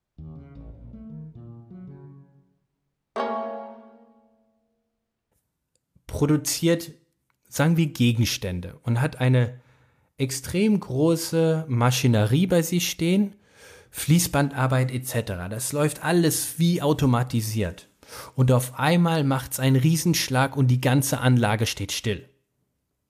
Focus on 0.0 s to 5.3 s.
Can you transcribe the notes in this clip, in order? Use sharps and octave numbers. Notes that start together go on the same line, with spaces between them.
D#2
C#3
A1
A#1
A3
D#3
A#2
F#3
C#3
A3 A#3 C#4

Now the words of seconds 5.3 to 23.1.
produziert, sagen wir, Gegenstände und hat eine extrem große Maschinerie bei sich stehen, Fließbandarbeit etc. Das läuft alles wie automatisiert. Und auf einmal macht's einen Riesenschlag und die ganze Anlage steht still.